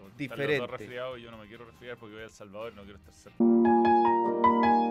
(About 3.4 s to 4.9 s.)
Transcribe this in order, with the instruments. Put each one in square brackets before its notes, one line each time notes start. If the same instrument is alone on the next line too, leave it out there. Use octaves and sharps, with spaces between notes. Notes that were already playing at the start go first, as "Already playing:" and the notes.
Already playing: [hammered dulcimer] A#2 G3 A#3
[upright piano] G#5
G#5
A#5
[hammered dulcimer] G3 A#3 D#4 A#4
[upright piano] B5
G#5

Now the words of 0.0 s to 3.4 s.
porque Diferente. resfriados y yo no me quiero resfriar porque voy a El Salvador y no quiero estar cerca.